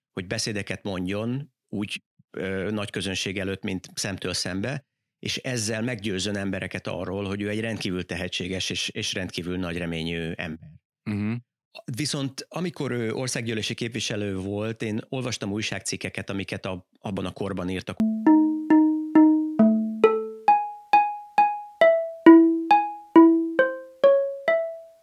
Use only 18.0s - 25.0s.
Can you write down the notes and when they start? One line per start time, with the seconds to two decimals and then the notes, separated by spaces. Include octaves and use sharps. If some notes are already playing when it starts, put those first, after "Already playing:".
Already playing: A3
18.27 D#4
18.70 D#4
19.15 D#4
19.59 A3
20.04 A4
20.48 G#5
20.93 G#5
21.38 G#5
21.81 E5
22.26 E4
22.71 G#5
23.16 E4
23.59 C5
24.04 C#5
24.48 E5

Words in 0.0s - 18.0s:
hogy beszédeket mondjon úgy ö, nagy közönség előtt, mint szemtől szembe, és ezzel meggyőzön embereket arról, hogy ő egy rendkívül tehetséges és, és rendkívül nagy reményű ember. Uh-huh. Viszont amikor ő országgyűlési képviselő volt, én olvastam újságcikkeket, amiket a, abban a korban írtak